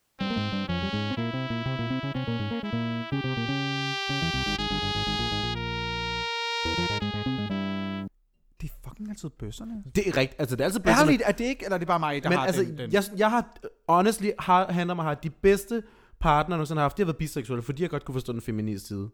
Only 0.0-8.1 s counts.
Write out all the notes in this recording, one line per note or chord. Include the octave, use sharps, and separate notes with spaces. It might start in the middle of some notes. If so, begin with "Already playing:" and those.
G2 G3 C4
A#3
G#2 G#3
G2 G3
F2 F3 C#4
G3
G#2 G#3
C4
A#2 A#3 E4
C3 C4
A#2 A#3
C3 C4
A#2 A#3
C3 C4
C#3 C#4
C3 C4 C#4
A#2 A#3
G#2 G#3
A#3
G#3 E4
A#2 A#3
C#3 C#4 G4
C3 C4
A#2 A#3
C#3 C#4
C#3 C#4
E2 E3
C2 C3
G#1 G#2
G#1 G#2 G#4
G1 G2
G1 G2
G#1 G#2
G#1 G#2
A#1 A#2
G#1 G#2
A#1 A#2
A#4
E2 E3
F2 F3
G#2 G#3
G#2 G#3 G#4
G#2 G#3
C3 C4
G#2 G#3
G2 G3 E4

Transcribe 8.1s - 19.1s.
det er fucking altid bøsserne. det er rigtigt. Altså, det er altid bedste. Ærligt, er det ikke, eller er det bare mig, der Men har altså, den, den? Jeg, jeg har, honestly, har, handler mig har de bedste partner, jeg har haft, de har været biseksuelle, fordi jeg godt kunne forstå den feminine side.